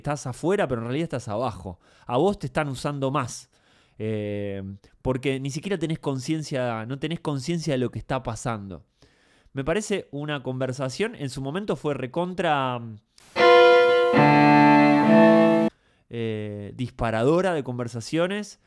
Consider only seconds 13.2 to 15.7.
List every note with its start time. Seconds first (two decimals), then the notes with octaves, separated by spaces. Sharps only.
13.36 F4 B4
14.13 D3 A3
15.02 E3 A3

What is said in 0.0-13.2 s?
estás afuera pero en realidad estás abajo. A vos te están usando más. Eh, porque ni siquiera tenés conciencia, no tenés conciencia de lo que está pasando. Me parece una conversación, en su momento fue recontra